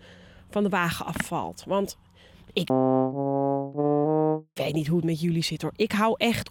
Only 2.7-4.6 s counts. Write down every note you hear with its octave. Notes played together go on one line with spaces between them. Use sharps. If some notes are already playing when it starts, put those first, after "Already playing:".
Already playing: C3
C#3
D3
D#3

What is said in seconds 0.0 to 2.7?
van de wagen afvalt. Want ik